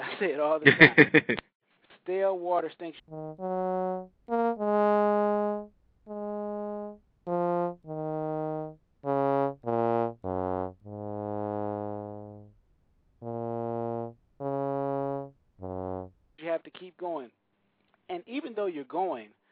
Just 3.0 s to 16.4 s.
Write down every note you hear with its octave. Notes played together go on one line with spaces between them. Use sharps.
D#3
F#3
A#3
G#3
G#3
F3
D#3
C#3
A#2
F#2
G#2
A#2
C#3
F#2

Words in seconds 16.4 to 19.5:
You have to keep going. And even though you're going,